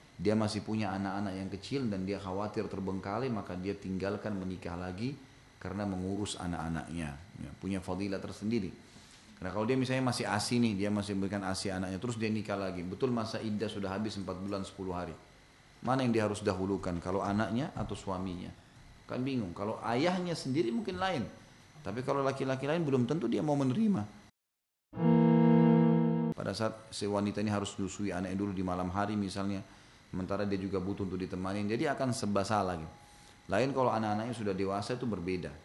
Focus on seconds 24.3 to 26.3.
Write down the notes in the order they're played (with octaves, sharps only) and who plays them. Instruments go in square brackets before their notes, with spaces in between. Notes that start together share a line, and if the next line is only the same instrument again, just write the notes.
[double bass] E3 A#3